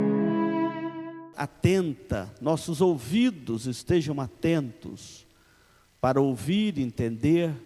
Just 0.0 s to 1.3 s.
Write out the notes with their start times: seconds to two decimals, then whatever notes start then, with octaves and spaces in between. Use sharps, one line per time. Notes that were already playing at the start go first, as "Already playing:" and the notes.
Already playing: C#3 E3 G#3
0.17 E4